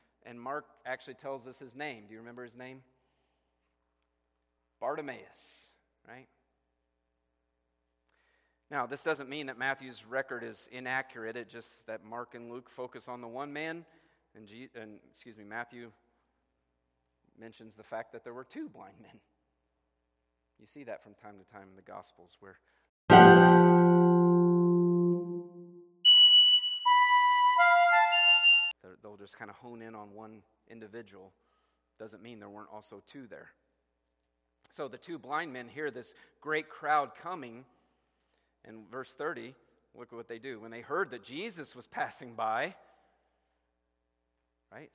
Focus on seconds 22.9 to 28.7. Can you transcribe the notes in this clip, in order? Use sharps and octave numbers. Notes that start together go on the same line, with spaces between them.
F3 G4 F#5
F#7
B5
F5
A5
F7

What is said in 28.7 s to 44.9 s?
They'll just kind of hone in on one individual. Doesn't mean there weren't also two there. So the two blind men hear this great crowd coming. And verse 30, look at what they do. When they heard that Jesus was passing by, right?